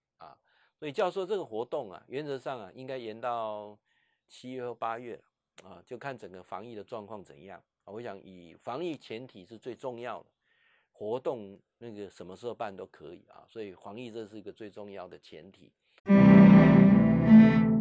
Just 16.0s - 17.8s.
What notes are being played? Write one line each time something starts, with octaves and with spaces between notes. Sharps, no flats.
D2 C3 E3 G3
D2 C3 E3
A3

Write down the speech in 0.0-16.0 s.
啊，所以教授这个活动啊，原则上啊，应该延到七月或八月啊，就看整个防疫的状况怎样啊。我想以防疫前提是最重要的，活动那个什么时候办都可以啊，所以防疫这是一个最重要的前提，